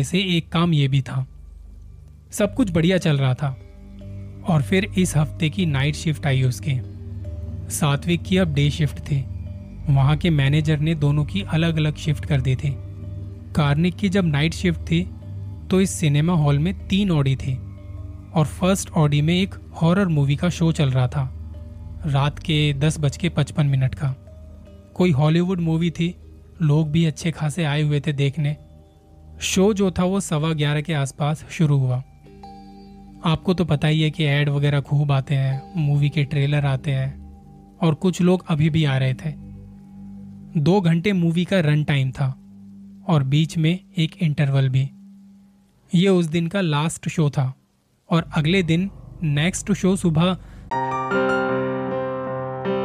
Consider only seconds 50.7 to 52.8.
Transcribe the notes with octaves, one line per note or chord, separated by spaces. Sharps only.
C3 A#5
D6
G3 C4 F6
F6
C3
G3 C4
C3
G3 C4